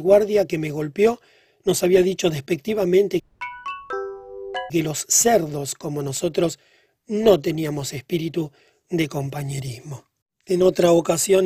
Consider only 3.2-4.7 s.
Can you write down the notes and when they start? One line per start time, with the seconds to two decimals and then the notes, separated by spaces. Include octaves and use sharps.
3.41 B5 F#6 C#7 D7
3.66 C#6 E7 F#7
3.90 G4 B4 E6 G6
4.54 C5 F#5 B5 G#6 F#7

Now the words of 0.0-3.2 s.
guardia que me golpeó nos había dicho despectivamente